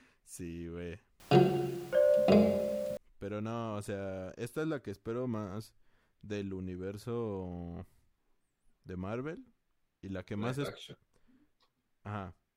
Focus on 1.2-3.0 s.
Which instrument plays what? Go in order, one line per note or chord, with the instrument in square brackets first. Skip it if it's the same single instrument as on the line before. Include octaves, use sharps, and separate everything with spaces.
[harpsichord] C#3 F3 F#3
[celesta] C5 D5
[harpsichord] F#2 G#3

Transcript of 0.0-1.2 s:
Sí, güey.